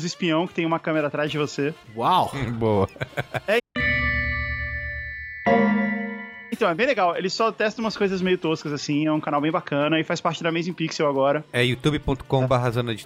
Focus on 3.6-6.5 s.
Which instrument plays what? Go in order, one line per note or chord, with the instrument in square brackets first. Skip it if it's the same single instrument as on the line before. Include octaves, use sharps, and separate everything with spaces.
[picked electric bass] D#1 C#2 B3 [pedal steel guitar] D5 [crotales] A6 B6 C#7
[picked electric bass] G#3 [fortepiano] A#3 C#5 F5 [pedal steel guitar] B5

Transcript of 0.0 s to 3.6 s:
espião, que tem uma câmera atrás de você. Uau! Boa. É,